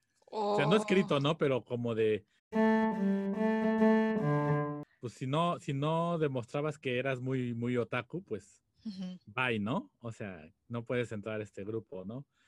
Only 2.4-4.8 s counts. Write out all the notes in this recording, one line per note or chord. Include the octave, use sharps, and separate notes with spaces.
A3
G3
A3
A3
D3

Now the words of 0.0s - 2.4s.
O sea, no escrito, oh. ¿no? Pero como de,